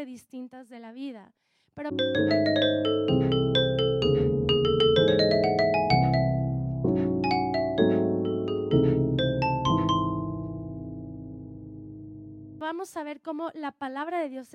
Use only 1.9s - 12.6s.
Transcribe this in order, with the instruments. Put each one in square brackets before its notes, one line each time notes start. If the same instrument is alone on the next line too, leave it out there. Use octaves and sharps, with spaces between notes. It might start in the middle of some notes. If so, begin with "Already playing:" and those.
Already playing: [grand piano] G#2 F#3 C#4
[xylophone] C5
[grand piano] G#2 D#3 A3 [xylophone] C#5
[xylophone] E5
D#5
C#5
C5
A4
[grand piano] C2 C3 E3 C4 [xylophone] G#4
[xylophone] A4
C5
A4
[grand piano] E1 D#2 C#3 [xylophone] G#4
[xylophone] G#4
A4
A4
[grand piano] G#2 E3 G#3 [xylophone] C5
[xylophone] C#5
D#5
E5
F#5
E5
G#5
[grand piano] C2 C3 E3 C4 E4 [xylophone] F#5
[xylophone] E5
[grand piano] G#2 F#3 C#4 E4
[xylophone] G#5
F#5
E5
[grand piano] G#2 F#3 A3 C4 D#4 [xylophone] C#5
[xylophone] A4
G#4
[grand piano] C#2 C3 E3 A3 D#4 [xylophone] A4
[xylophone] C5
A5
[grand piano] G#1 G#2 E3 [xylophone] C6
[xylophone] C6